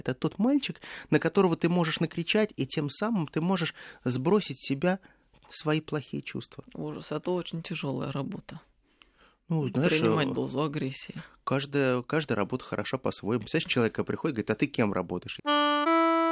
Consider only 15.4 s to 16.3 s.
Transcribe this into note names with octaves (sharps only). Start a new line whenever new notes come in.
D4
E4